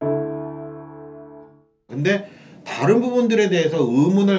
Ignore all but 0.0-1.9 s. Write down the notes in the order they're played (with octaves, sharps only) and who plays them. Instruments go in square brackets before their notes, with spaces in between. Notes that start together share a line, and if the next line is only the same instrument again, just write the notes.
[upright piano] D2 D3 A3 E4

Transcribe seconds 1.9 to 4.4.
근데 다른 부분들에 대해서 의문을